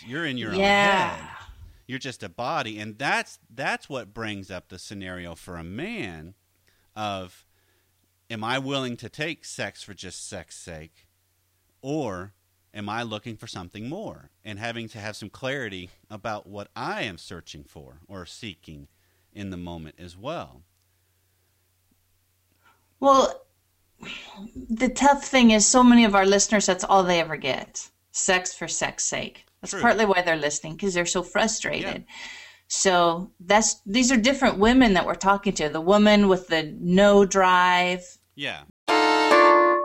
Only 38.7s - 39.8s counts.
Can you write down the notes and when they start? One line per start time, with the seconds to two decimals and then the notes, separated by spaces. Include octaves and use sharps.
38.88 D3 D#4 F4 A4
39.31 A#3 D4 F4 D5 C#6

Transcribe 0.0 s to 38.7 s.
You're in your own head. You're just a body and that's that's what brings up the scenario for a man of am I willing to take sex for just sex sake or am I looking for something more and having to have some clarity about what I am searching for or seeking in the moment as well. Well, the tough thing is so many of our listeners that's all they ever get. Sex for sex sake. That's True. partly why they're listening because they're so frustrated. So that's these are different women that we're talking to. The woman with the no drive, Yeah.